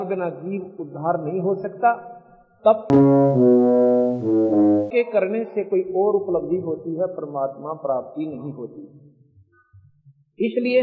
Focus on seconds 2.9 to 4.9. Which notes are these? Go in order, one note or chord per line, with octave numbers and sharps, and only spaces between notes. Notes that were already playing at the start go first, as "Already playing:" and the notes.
Already playing: C#3
B2
A2
G#2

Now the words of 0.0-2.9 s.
बिना जीव उद्धार नहीं हो सकता। तप